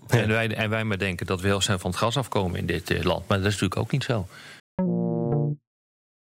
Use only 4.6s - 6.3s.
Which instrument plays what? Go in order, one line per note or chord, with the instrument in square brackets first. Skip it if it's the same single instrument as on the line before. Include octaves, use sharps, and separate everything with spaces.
[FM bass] F#3
[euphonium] A#2 [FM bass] F3
[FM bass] E3
C#3
D3